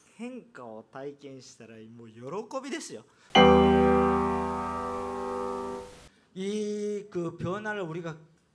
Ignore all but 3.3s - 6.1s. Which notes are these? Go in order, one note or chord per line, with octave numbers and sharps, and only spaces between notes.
E2 G3 B3 G5 C7 F#7